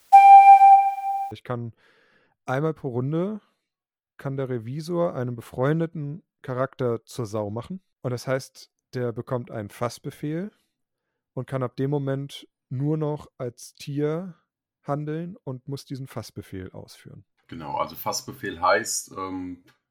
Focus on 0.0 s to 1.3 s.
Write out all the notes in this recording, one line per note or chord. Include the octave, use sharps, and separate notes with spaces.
G5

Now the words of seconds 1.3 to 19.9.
ich kann einmal pro Runde kann der Revisor einen befreundeten Charakter zur Sau machen. Und das heißt, der bekommt einen Fassbefehl und kann ab dem Moment nur noch als Tier handeln und muss diesen Fassbefehl ausführen. Genau, also Fassbefehl heißt, ähm,